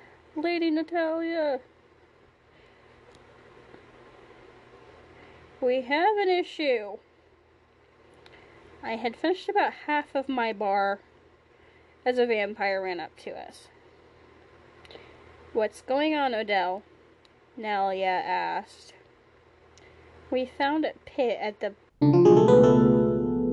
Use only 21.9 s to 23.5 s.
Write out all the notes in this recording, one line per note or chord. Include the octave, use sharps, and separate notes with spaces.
C#2 D3 D4
F3 F4
B2 F#3 G#3 G#4
A3 A4
C#2 B3 B4
A3 A4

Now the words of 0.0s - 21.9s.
Lady Natalia! We have an issue. I had finished about half of my bar as a vampire ran up to us. What's going on, Odell? Nalia asked. We found a pit at the